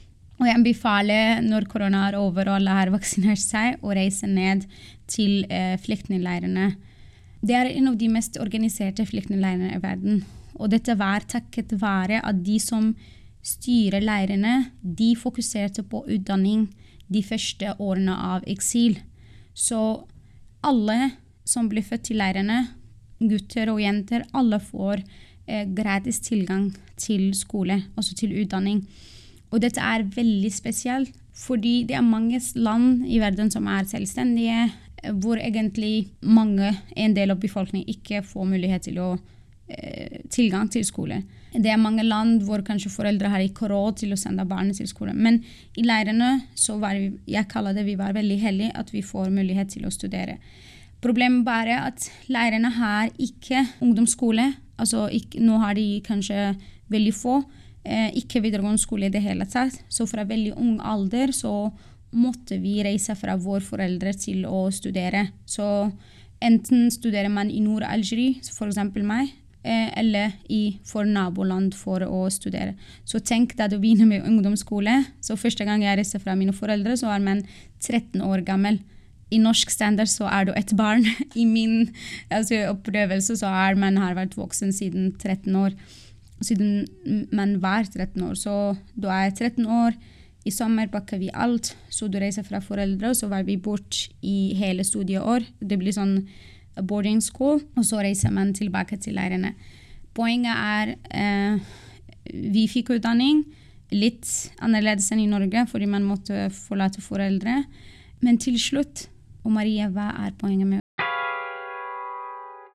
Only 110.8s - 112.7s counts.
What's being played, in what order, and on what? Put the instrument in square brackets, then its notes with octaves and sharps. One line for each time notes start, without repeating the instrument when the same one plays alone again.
[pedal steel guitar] G4 G#4 B4 C#5 F5